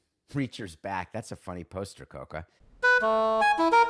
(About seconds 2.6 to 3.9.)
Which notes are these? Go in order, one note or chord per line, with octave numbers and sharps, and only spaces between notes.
B4
A3
G#5
E4
A#4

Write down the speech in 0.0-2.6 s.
Reacher's back. That's a funny poster, Coca.